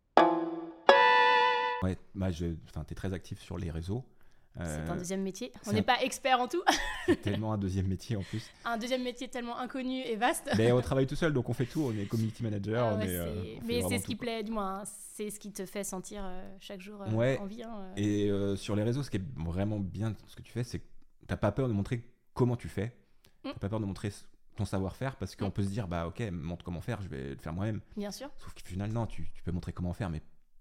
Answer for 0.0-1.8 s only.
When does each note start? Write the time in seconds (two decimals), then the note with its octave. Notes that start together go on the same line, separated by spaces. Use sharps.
0.17 E3 F3
0.89 B4 C#5 A5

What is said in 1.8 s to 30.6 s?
Ouais, bah, je... enfin, tu es très actif sur les réseaux. C'est Euh, un deuxième métier. On c'est n'est un- pas expert en tout. c'est tellement un deuxième métier en plus. un deuxième métier tellement inconnu et vaste. Mais on travaille tout seul, donc on fait tout. On est community manager. Ah on ouais, est, c'est- on fait mais c'est ce qui quoi. plaît, du moins, hein. c'est ce qui te fait sentir chaque jour Ouais. en vie. hein. Et sur les réseaux, ce qui est vraiment bien, ce que tu fais, c'est que t'as pas peur de montrer comment tu fais. Mm. T'as pas peur de montrer ton savoir-faire parce qu'on peut se dire, bah ok, montre comment faire, je vais le faire moi-même. Bien sûr. Sauf que finalement, tu, tu peux montrer comment faire, mais